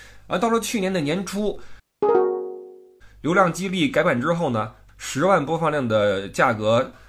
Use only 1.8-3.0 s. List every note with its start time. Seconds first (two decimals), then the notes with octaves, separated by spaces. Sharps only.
2.02 G#4
2.09 A#4
2.15 F#4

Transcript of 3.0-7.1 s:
流量激励改版之后呢，十万播放量的价格